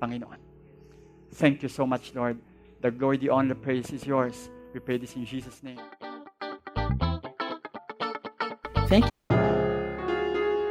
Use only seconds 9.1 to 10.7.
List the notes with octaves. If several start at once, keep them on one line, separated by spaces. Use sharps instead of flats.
C#2 C3 F3 F4 G#4
F#4
F4 G#4
F4 G#4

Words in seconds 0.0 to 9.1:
Panginoon. Thank you so much, Lord. The glory, the honor, the praise is yours. We pray this in Jesus' name. Thank